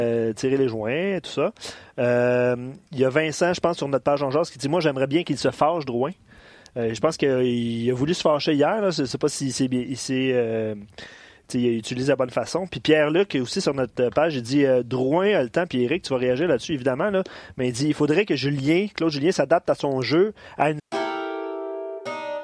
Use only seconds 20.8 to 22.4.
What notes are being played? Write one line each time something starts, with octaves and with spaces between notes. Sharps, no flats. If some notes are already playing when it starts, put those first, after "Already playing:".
E4 G4 A4 A#4
D4 D#4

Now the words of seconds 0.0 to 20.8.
Euh, tirer les joints, tout ça. Euh, il y a Vincent, je pense, sur notre page en qui dit Moi, j'aimerais bien qu'il se fâche, Drouin. Euh, je pense qu'il a voulu se fâcher hier. Je ne sais pas si c'est bien il utilise la bonne façon. Puis Pierre-Luc, aussi sur notre page, il dit euh, Drouin a le temps, puis Eric, tu vas réagir là-dessus, évidemment, là, mais il dit il faudrait que Julien, Claude Julien, s'adapte à son jeu à une